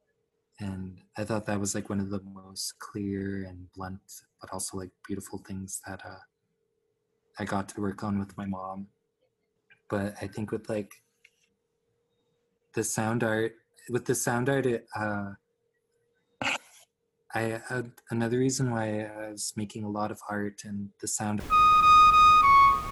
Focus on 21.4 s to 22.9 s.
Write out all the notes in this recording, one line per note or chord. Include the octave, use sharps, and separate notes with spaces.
D#6
D#6
D#6
C#6